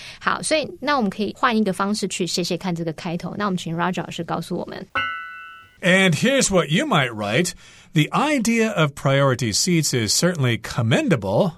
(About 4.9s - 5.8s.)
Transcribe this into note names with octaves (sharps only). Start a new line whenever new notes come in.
E6 F#6 B6 C7 E7 F7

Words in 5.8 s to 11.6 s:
And here's what you might write. The idea of priority seats is certainly commendable.